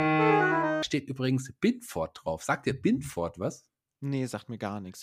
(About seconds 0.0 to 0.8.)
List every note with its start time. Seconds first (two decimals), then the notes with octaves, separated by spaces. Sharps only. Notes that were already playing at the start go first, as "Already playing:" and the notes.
Already playing: D#3
0.19 A4
0.29 G#4
0.40 F#4
0.51 E4
0.61 D#4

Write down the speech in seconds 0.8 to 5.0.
steht übrigens Binford drauf. Sagt dir Binford was? Nee, sagt mir gar nichts.